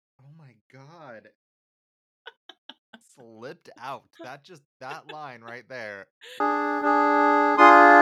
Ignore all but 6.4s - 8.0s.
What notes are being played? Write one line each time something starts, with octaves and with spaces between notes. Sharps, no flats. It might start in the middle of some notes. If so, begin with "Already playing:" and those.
Already playing: D4 G#4
D4 G#4
D4 F4 G#4 C6 D#6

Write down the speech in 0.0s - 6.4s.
Oh my god. Slipped out. That just that line right there.